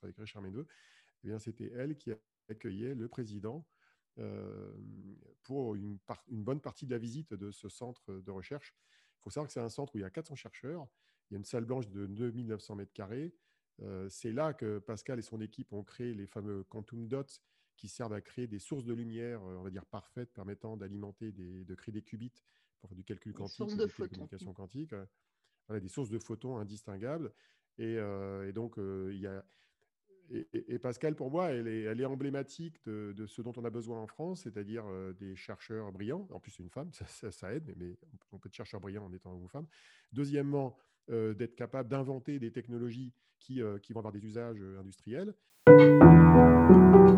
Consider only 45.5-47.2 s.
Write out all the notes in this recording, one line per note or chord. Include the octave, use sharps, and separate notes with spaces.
D3 B4
E2
B3
F#3
G4